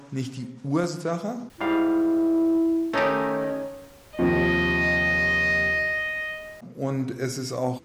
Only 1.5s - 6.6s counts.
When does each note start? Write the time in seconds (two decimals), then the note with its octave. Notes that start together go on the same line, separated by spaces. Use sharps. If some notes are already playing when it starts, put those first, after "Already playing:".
1.61 G#2 G3 E4 F5
2.93 D#3 A3 C#4 D#4 G4
4.19 D#2 C3 F3 D#5